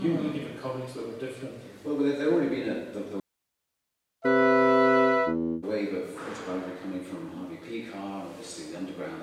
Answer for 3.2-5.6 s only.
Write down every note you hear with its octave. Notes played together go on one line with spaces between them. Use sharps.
C3 B4 E5
E2